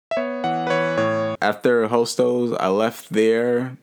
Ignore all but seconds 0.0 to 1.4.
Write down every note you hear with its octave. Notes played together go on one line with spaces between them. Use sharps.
E5
B3 C#5
E3 F#5
B4
E3 C#5
A2 C#5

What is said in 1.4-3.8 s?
After Hostos, I left there.